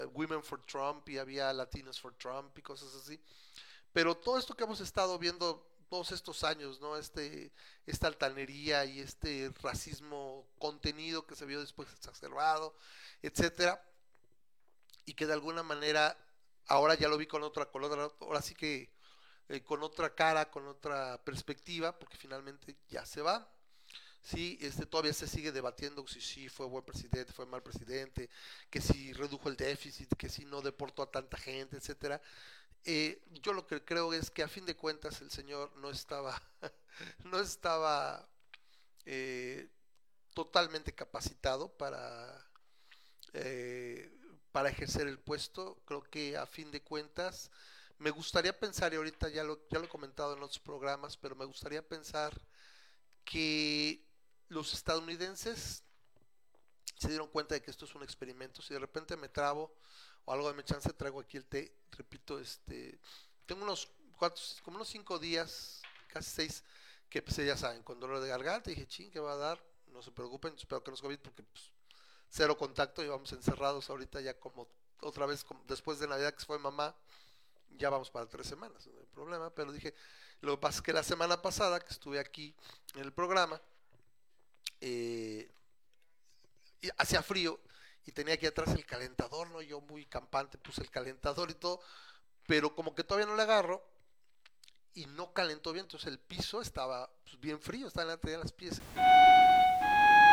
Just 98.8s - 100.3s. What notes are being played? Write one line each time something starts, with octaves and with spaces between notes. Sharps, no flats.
F#5
G#5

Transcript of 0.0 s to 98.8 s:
Women for Trump y había Latinos for Trump y cosas así. Pero todo esto que hemos estado viendo todos estos años, ¿no? Este, esta altanería y este racismo contenido que se vio después exacerbado, etcétera, y que de alguna manera ahora ya lo vi con otra, con ahora sí que eh, con otra cara, con otra perspectiva, porque finalmente ya se va. Sí, este, todavía se sigue debatiendo si sí fue buen presidente, fue mal presidente, que si redujo el déficit, que si no deportó a tanta gente, etcétera. Eh, yo lo que creo es que a fin de cuentas el señor no estaba, no estaba eh, totalmente capacitado para eh, para ejercer el puesto. Creo que a fin de cuentas me gustaría pensar, y ahorita ya lo, ya lo he comentado en otros programas, pero me gustaría pensar que los estadounidenses se dieron cuenta de que esto es un experimento. Si de repente me trabo o algo de mi chance, traigo aquí el té. Repito, este, tengo unos cuatro, como unos cinco días, casi seis, que pues ya saben, con dolor de garganta. dije, ching, ¿qué va a dar? No se preocupen, espero que no es COVID porque pues, cero contacto, íbamos encerrados ahorita ya como otra vez, después de Navidad que fue mamá, ya vamos para tres semanas, no hay problema, pero dije, lo que pasa es que la semana pasada que estuve aquí en el programa, eh, hacía frío y tenía aquí atrás el calentador, ¿no? Yo muy campante puse el calentador y todo, pero como que todavía no le agarro y no calentó bien, entonces el piso estaba pues, bien frío, estaban tenía los pies